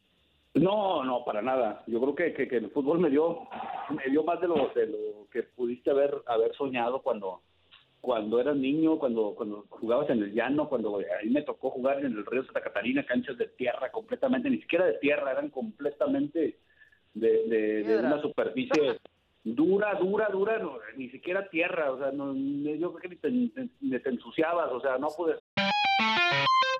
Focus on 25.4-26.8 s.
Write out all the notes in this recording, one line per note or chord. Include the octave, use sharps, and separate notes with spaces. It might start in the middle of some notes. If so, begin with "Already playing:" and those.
G3
G#5
G5
A3
F4
C#3
C6
C5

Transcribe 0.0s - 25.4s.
No, no, para nada. Yo creo que, que- que el fútbol me dio, me dio más de lo, de lo que pudiste haber, haber soñado cuando, cuando eras niño, cuando, cuando jugabas en el llano, cuando ahí me tocó jugar en el río Santa Catarina, canchas de tierra completamente, ni siquiera de tierra, eran completamente de, de- de una superficie dura, dura, dura, no, ni siquiera tierra, o sea, no, yo creo que ni te, ni te ensuciabas, o sea, no puedes...